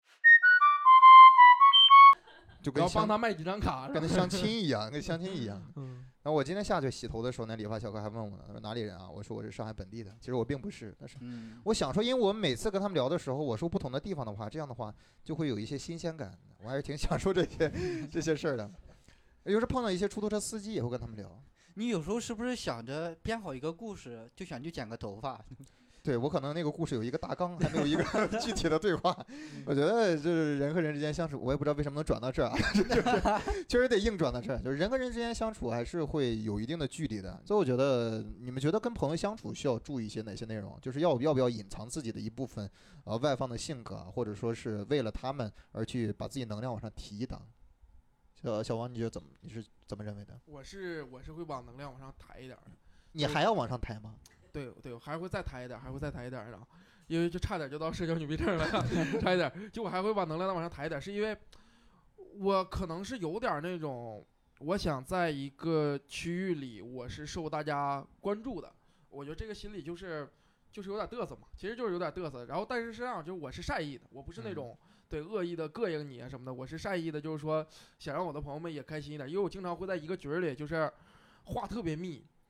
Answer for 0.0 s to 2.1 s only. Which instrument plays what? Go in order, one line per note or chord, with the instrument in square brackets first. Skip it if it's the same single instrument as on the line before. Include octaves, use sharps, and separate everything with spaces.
[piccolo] A#6
F#6
D6
C6
C6
B5
C#6
G7
C#6